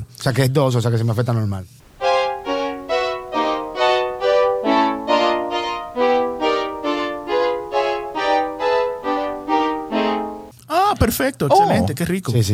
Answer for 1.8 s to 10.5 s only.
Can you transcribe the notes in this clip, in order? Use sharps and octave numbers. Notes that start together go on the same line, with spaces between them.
G4 C5 F5 G#5
C#4 F#4 A#4
F#4 B4 E5
A#3 D#4 G4 C5 D#5
F#4 B4 D#5 F#5 A5
G4 B4 D5
A3 C#4 E4 A4
A#3 D4 F4 A#4 D#5
F4 A#4 D#5
B3 E4 G4
D#4 G4 A#4 D5
D4 F4 A4 D5
F4 G#4 B4
F4 G#4 C#5 E5 G#5
D#4 G4 B4 D5 G5
G#4 B4 E5 A5
B3 D4 G4
D#4 G4 A#4
A3 C4 D#4 G#4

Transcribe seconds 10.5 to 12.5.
Ah, perfecto. Oh. Excelente. Qué rico. Sí, sí.